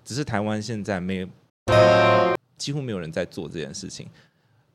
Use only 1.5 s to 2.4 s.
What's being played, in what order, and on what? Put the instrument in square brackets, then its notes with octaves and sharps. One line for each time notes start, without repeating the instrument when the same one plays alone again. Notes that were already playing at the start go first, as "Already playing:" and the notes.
[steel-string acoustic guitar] A2 D#5 [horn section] F3 F#3 C4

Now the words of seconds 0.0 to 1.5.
只是台湾现在没有，